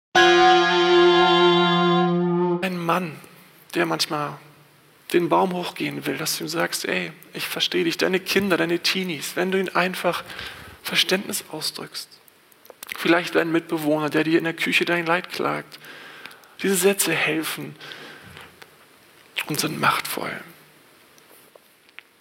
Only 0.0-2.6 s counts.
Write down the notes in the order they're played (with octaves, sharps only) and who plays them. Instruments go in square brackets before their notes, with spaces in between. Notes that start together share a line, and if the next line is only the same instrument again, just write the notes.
[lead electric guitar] F3 [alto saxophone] F4 [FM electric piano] F#5 G#6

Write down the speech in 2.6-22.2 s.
einen Mann, der manchmal den Baum hochgehen will, dass du ihm sagst, ey, ich verstehe dich, deine Kinder, deine Teenies, wenn du ihnen einfach Verständnis ausdrückst. Vielleicht dein Mitbewohner, der dir in der Küche dein Leid klagt. Diese Sätze helfen und sind machtvoll.